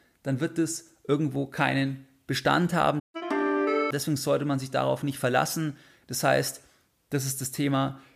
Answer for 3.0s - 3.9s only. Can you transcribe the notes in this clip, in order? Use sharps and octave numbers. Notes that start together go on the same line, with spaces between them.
E4
F4
D4 G4
A4